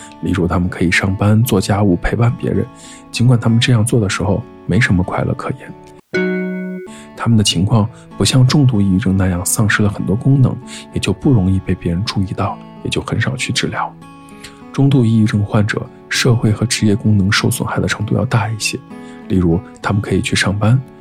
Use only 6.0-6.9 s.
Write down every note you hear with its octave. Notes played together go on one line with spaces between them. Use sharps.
F#3 D#4 F#4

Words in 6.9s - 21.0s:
他们的情况不像重度抑郁症那样丧失了很多功能，也就不容易被别人注意到，也就很少去治疗。中度抑郁症患者社会和职业功能受损害的程度要大一些，例如他们可以去上班，